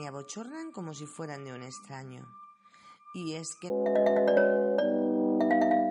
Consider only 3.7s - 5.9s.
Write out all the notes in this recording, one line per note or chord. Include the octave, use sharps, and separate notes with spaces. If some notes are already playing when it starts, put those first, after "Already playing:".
Already playing: G#3 C#4 F#4 B4
E5
D#5
E5
D#5
D5
C#5
G3 B3 D#4 D5
E5
F5
E5
F5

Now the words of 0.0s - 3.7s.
y abochornan como si fueran de un extraño. Y es que